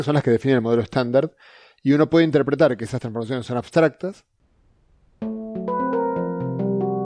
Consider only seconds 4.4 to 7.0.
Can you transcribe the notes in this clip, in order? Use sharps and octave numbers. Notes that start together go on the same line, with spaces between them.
A3
F#3
B4
C4
A#4
F3
C3
G3
F#4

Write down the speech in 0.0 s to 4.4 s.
son las que definen el modelo estándar, y uno puede interpretar que esas transformaciones son abstractas